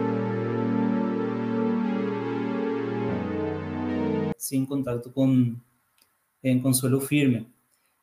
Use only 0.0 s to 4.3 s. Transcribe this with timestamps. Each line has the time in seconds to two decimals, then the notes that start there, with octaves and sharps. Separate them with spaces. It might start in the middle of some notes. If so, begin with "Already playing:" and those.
Already playing: A#2 G3 A#3 C#4 A4
1.43 A4
1.84 G#4
2.25 A4
3.07 F#2 D#3 G#3 B3 D#4
3.88 A#4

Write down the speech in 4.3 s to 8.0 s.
Sin contacto con, en consuelo firme.